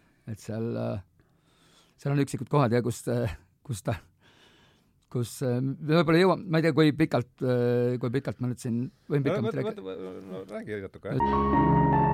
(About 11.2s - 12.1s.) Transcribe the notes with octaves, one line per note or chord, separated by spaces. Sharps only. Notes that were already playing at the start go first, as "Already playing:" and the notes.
Already playing: C#2 A#5
C#6
C#3 E3 A#5
A#5
A5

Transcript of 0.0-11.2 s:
et seal, seal on üksikud kohad ja kus, kus ta, kus võib-olla jõuab, ma ei tea, kui pikalt, kui pikalt ma nüüd siin võin pikemalt rääkida. no räägi natuke.